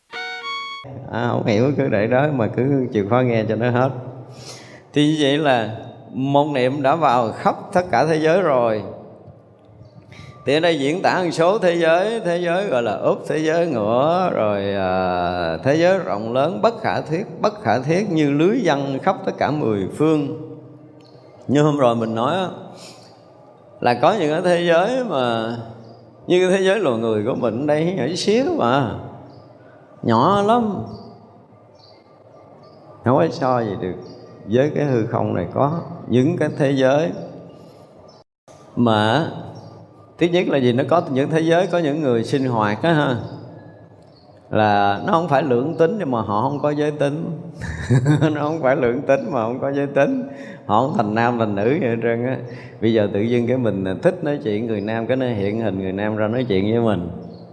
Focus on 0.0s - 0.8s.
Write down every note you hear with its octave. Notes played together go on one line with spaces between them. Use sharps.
A#4 F#5
C#6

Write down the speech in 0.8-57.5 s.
À, không hiểu cứ để đó mà cứ chịu khó nghe cho nó hết. Thì như vậy là môn niệm đã vào khắp tất cả thế giới rồi. Thì ở đây diễn tả một số thế giới thế giới gọi là úp thế giới ngựa rồi à, thế giới rộng lớn bất khả thiết bất khả thiết như lưới văn khắp tất cả mười phương. Như hôm rồi mình nói là có những cái thế giới mà như cái thế giới loài người của mình đây nhỏ xíu mà. Nhỏ lắm. Không có so gì được với cái hư không này có những cái thế giới mà, thứ nhất là gì? Nó có những thế giới, có những người sinh hoạt á ha là nó không phải lượng tính nhưng mà họ không có giới tính. Nó không phải lượng tính mà không có giới tính. Họ không thành nam thành nữ vậy hết trơn á. Bây giờ tự dưng cái mình thích nói chuyện người nam, cái nó hiện hình người nam ra nói chuyện với mình.